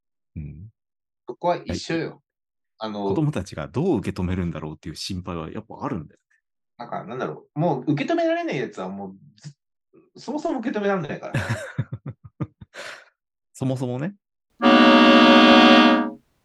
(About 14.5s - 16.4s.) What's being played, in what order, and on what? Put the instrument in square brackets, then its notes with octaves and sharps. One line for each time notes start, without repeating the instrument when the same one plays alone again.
[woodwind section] C#3 F#3 G#3 A#3 B3 D#4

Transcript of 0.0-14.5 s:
うん。そこは一緒よ。あ子の、供たちがどう受け止めるんだろうっていう心配はやっぱあるんだよ。なんか、なんだろう。もう受け止められないやつはもうず、そもそも受け止められないから。そもそもね、